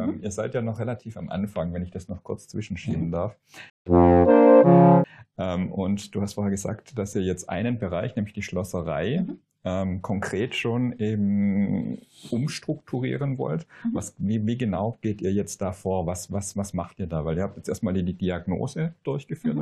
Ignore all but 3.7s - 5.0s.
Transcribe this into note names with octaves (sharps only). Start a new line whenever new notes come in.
F2
A#3 D4 C5
C#3 F3